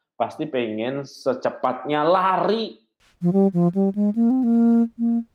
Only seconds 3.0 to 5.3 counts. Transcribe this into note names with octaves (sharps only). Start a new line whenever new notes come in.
F3
G3
F3
G3
G#3
A#3
C4
A#3
A#3